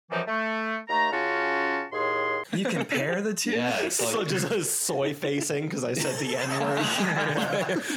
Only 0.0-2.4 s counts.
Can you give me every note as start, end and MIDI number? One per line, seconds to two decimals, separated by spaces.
0.11 0.21 42
0.11 0.21 52
0.11 0.21 53
0.11 0.21 55
0.11 0.21 63
0.28 0.78 57
0.89 1.11 39
0.89 1.11 57
0.89 1.11 82
1.12 1.85 49
1.12 1.85 61
1.12 1.85 65
1.12 1.85 66
1.12 1.85 81
1.93 2.42 39
1.93 2.42 45
1.93 2.42 68
1.93 2.42 84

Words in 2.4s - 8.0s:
You compare the two? Yeah, like so just a soy facing because I said the N word.